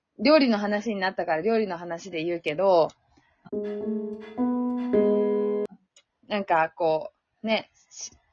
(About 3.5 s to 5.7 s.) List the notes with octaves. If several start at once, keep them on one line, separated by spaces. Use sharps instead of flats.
G#3
A3
B3
G#3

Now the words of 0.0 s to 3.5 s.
料理の話になったから料理の話で言うけど、